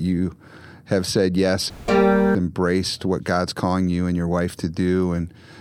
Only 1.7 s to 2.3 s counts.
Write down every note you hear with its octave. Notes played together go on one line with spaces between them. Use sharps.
G3 A#3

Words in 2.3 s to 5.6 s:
embraced what God's calling you and your wife to do, and